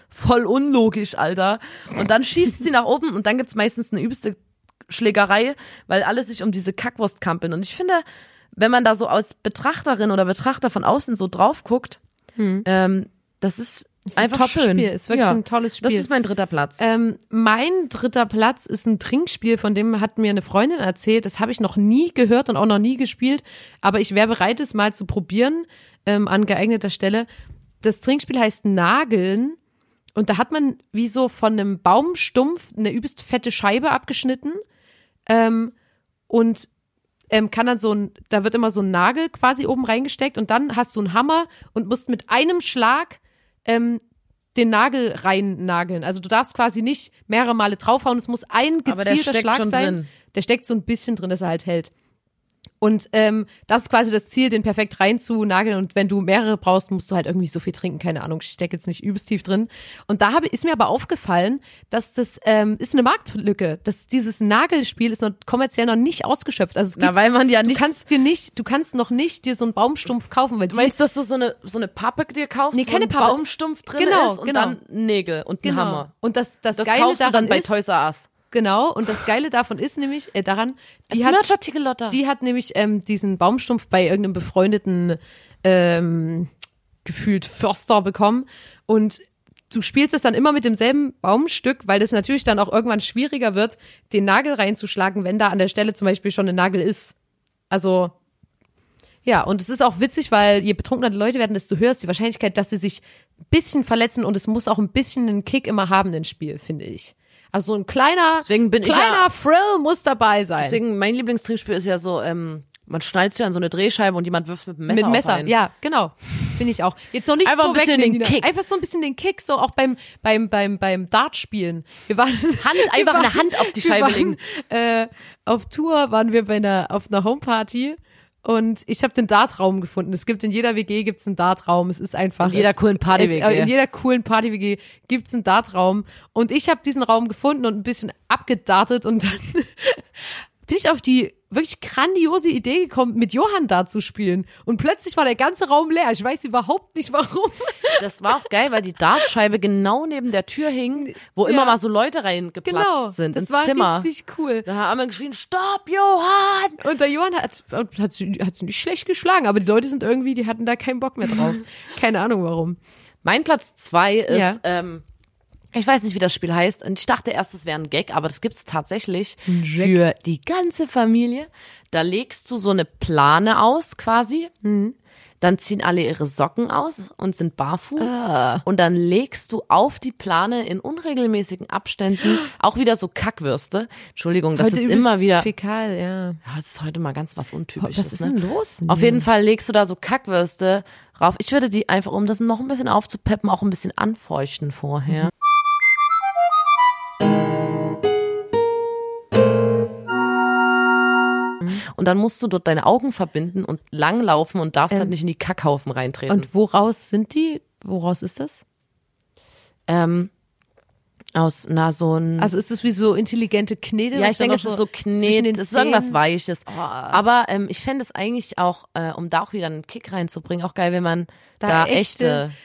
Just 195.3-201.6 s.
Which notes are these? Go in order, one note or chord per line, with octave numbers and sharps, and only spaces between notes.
D6
D6
C7
D6
E6
G5
F5
D#6
D6
B5
B2 D#3 E3 G#3
G#4 F#5
A#4
A#2 G#3 A3 F#4 A#4 C5
B3 F#4 A#5 F6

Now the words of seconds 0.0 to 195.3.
Voll unlogisch, Alter. Und dann schießt sie nach oben und dann gibt's meistens eine übelste Kackschlägerei, weil alle sich um diese Kackwurst kampeln. Und ich finde, wenn man da so als Betrachterin oder Betrachter von außen so drauf guckt, ähm, das ist, Ist ein einfach schön. Top-Spiel, ist wirklich ein tolles Spiel. Das ist mein dritter Platz. Ähm, mein dritter Platz ist ein Trinkspiel, von dem hat mir eine Freundin erzählt. Das habe ich noch nie gehört und auch noch nie gespielt, aber ich wäre bereit, es mal zu probieren ähm, an geeigneter Stelle. Das Trinkspiel heißt Nageln und da hat man wie so von einem Baumstumpf eine übelst fette Scheibe abgeschnitten ähm, und ähm, kann dann so ein, da wird immer so ein Nagel quasi oben reingesteckt und dann hast du einen Hammer und musst mit einem Schlag ähm, den Nagel rein nageln. Also du darfst quasi nicht mehrere Male draufhauen, es muss ein gezielter Schlag sein. drin. Der steckt so ein bisschen drin, dass er halt hält. Und ähm, das ist quasi das Ziel, den perfekt reinzunageln. Und wenn du mehrere brauchst, musst du halt irgendwie so viel trinken. Keine Ahnung, ich stecke jetzt nicht übelst tief drin. Und da habe, ist mir aber aufgefallen, dass das ähm, ist eine Marktlücke. Dass dieses Nagelspiel ist noch kommerziell noch nicht ausgeschöpft. Also es gibt, Na, weil man ja du nicht- kannst dir nicht, du kannst noch nicht dir so einen Baumstumpf kaufen, weil Du meinst, dass du so eine, so eine Pappe dir kaufst, Nee, keine wo Pappe. Baumstumpf drin Genau, ist und genau. dann Nägel und genau. Hammer. Und das, das, Das Geile kaufst du daran dann bei ist, Toys R Us. Genau. Und das Geile davon ist nämlich äh, daran, die Als hat. Die hat nämlich ähm, diesen Baumstumpf bei irgendeinem befreundeten ähm, gefühlt Förster bekommen und du spielst es dann immer mit demselben Baumstück, weil das natürlich dann auch irgendwann schwieriger wird, den Nagel reinzuschlagen, wenn da an der Stelle zum Beispiel schon ein Nagel ist. Also ja, und es ist auch witzig, weil je betrunkener die Leute werden, desto höher ist die Wahrscheinlichkeit, dass sie sich ein bisschen verletzen und es muss auch ein bisschen einen Kick immer haben, ein Spiel, finde ich. Also so ein kleiner, Deswegen bin ich kleiner ja- Thrill muss dabei sein. Deswegen, mein Lieblingstrinkspiel ist ja so, ähm, man schnallt sich an so eine Drehscheibe und jemand wirft mit dem Messer Mit Messer, einen. ja, genau. Finde ich auch. Jetzt noch nicht Einfach ein bisschen den. Kick. Einfach so ein bisschen den Kick, so auch beim, beim, beim, beim Dartspielen. Wir waren, Hand, einfach waren, eine Hand auf die Scheibe legen. Äh, auf Tour waren wir bei einer, auf einer Homeparty und ich habe den Dartraum gefunden. Es gibt in jeder WG gibt's einen Dartraum. Es ist einfach In jeder es, coolen Party-WG. es- äh, In jeder coolen Party WG gibt's einen Dartraum und ich habe diesen Raum gefunden und ein bisschen abgedartet und dann bin ich auf die wirklich grandiose Idee gekommen, mit Johann Dart zu spielen. Und plötzlich war der ganze Raum leer. Ich weiß überhaupt nicht warum. Das war auch geil, weil die Dartscheibe genau neben der Tür hing, wo immer Ja. mal so Leute reingeplatzt Genau. sind das ins war Zimmer. richtig cool. Da haben wir geschrien, stopp, Johann! Und der Johann hat hat sie hat sie nicht schlecht geschlagen, aber die Leute sind irgendwie, die hatten da keinen Bock mehr drauf. Keine Ahnung warum. Mein Platz zwei ist, Ja. ähm, ich weiß nicht, wie das Spiel heißt. Und ich dachte erst, es wäre ein Gag, aber das gibt's tatsächlich für die ganze Familie. Da legst du so eine Plane aus quasi. Mhm. Dann ziehen alle ihre Socken aus und sind barfuß. Ah. Und dann legst du auf die Plane in unregelmäßigen Abständen auch wieder so Kackwürste. Entschuldigung, das ist übelst immer wieder. fäkal, ja. Ja, es ist heute mal ganz was Untypisches. Was ist ne? denn los? Auf jeden Fall legst du da so Kackwürste rauf. Ich würde die einfach, um das noch ein bisschen aufzupeppen, auch ein bisschen anfeuchten vorher.